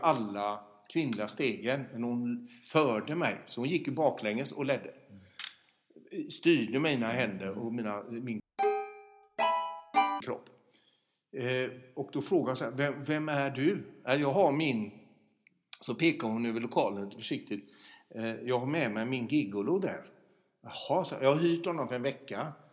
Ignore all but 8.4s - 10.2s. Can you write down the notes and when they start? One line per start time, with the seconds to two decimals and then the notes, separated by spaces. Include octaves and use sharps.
8.59 G#4 G5
9.38 E5 G#5 A5 B5
9.94 D4 G5 B5